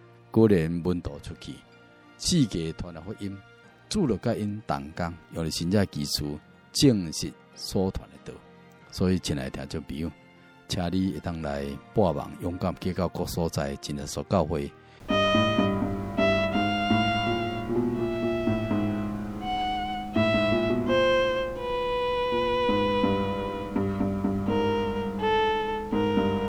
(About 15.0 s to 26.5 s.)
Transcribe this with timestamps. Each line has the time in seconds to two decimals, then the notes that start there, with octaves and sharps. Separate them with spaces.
15.10 G2 D#5
15.34 A2
15.58 G2
15.82 G2
16.18 G2 E5
16.54 G#2 F5
16.90 A2
17.26 A#2
17.69 A#2
17.75 B2
17.99 A#2 E5
18.22 A#2
18.47 A2
18.71 G#2
19.43 F#5
20.15 A2 E5
20.34 G#2
20.52 A#2
20.70 B2
20.88 A#2 C5
21.60 B4
22.32 A#2
22.69 G#2
23.03 G2
23.76 G2
24.00 G2
24.24 G2
24.48 G#2 A#4
25.20 A4
25.92 G#2 A#4
26.17 G2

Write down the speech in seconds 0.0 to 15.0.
果然门徒出去，世界传了福音，主了甲因同工，用了信者技术证实所传的道。所以，亲爱听众朋友。”请你一当来播网，勇敢去到各所在，真耶稣教会